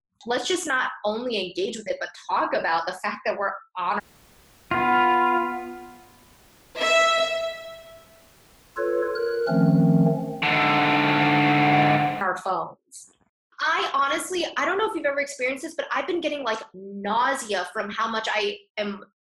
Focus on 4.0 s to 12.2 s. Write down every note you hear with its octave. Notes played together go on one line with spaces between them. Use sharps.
B3 F4
E5
F4 A4 B4 C#5
A#4 F#6
D#3 F3 A3 C4 C#4
G#2 D3